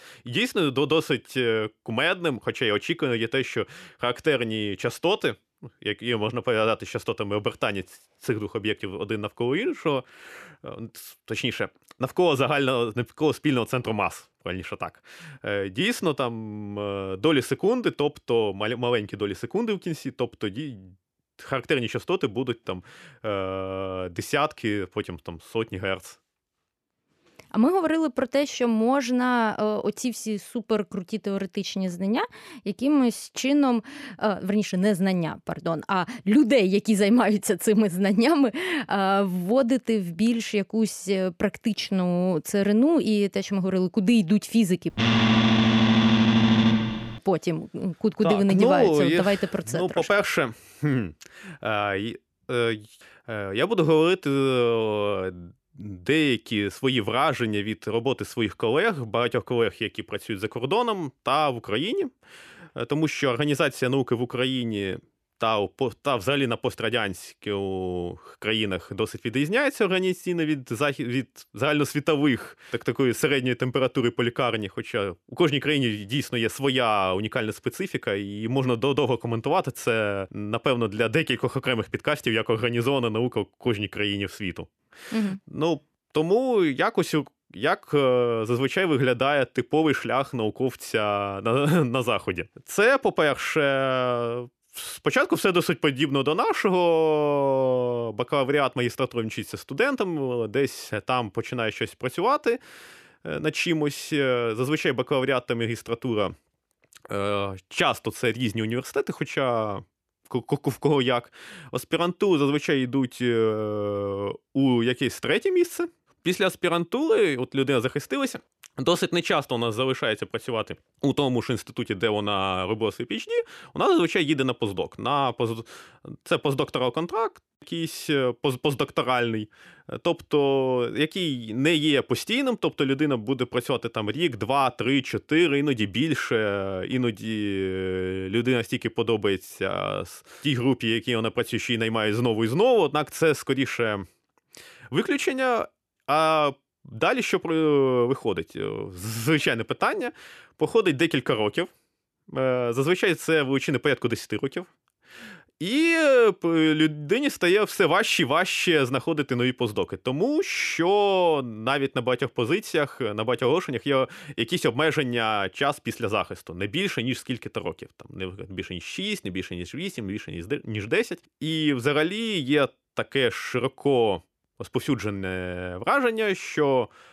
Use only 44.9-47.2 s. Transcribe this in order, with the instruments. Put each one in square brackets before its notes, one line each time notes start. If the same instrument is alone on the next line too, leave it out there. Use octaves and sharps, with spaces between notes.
[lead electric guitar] A#2 A3